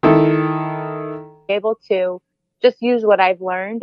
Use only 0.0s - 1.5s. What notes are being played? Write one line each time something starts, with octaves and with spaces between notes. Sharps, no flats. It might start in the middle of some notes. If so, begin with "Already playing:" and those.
D#3 E4 A4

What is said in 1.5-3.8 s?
able to just use what I've learned